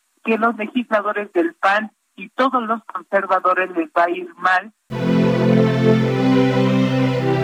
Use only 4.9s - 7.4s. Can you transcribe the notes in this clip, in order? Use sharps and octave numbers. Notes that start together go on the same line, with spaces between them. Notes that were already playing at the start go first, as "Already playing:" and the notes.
Already playing: C3 F3 A3 B4
A4
C3 G3 C4 B4
C5
B4
C3 E3 G3 G4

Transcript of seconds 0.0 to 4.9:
que los legisladores del PAN y todos los conservadores les va a ir mal,